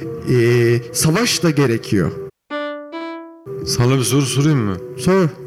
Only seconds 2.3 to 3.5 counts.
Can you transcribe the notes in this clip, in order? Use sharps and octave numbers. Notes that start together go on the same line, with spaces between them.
D4
E4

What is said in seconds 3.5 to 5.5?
Sana bir soru sorayım mı? Sor.